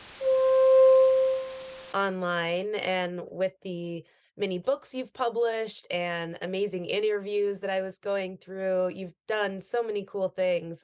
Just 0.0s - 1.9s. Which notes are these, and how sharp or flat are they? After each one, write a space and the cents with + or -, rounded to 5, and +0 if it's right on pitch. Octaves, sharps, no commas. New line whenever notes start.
C5 +5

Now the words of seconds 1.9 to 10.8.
online and with the many books you've published and amazing interviews that I was going through. You've done so many cool things.